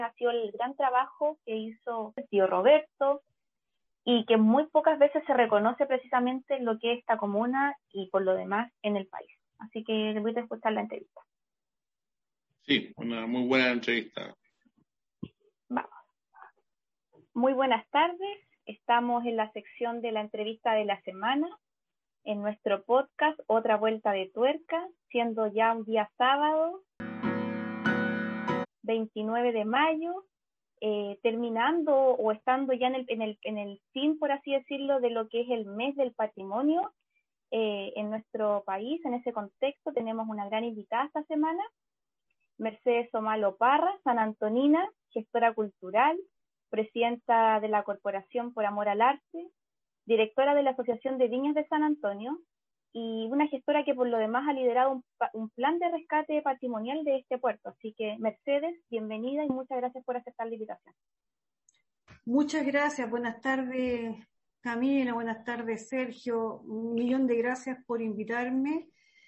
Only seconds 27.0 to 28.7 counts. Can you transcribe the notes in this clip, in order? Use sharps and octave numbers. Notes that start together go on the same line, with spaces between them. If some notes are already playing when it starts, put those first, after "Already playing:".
Already playing: A2 F#3 B3
A2 F#3 B3
A2 F#3 B3 F#6
F#3 B3 B5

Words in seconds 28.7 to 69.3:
29 de mayo, eh, terminando o estando ya en el, en, el, en el fin, por así decirlo, de lo que es el mes del patrimonio eh, en nuestro país. En ese contexto tenemos una gran invitada esta semana, Mercedes Omalo Parra, San Antonina, gestora cultural, presidenta de la Corporación por Amor al Arte, directora de la Asociación de Viñas de San Antonio y una gestora que por lo demás ha liderado un, plan de rescate patrimonial de este puerto. Así que Mercedes, bienvenida y muchas gracias por aceptar la invitación. Muchas gracias, buenas tardes Camila, buenas tardes Sergio, un millón de gracias por invitarme.